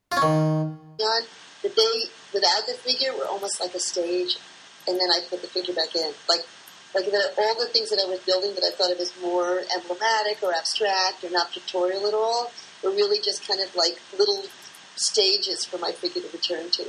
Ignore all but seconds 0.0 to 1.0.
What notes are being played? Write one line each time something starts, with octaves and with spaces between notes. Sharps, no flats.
F4
C#4
D#3